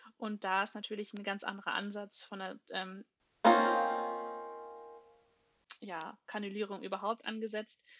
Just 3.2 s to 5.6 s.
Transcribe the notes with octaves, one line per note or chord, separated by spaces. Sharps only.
A#3 C4 C#4 D#4 F4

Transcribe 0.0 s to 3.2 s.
Und da ist natürlich ein ganz anderer Ansatz von der ähm,